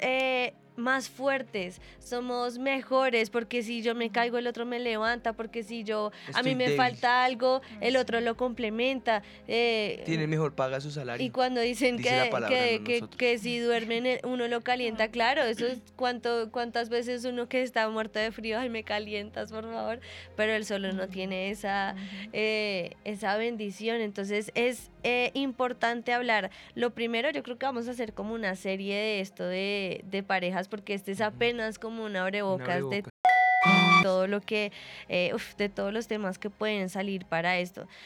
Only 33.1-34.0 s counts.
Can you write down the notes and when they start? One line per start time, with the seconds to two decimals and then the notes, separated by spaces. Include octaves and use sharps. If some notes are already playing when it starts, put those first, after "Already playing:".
33.25 F#5 B6
33.65 F3 G3 D6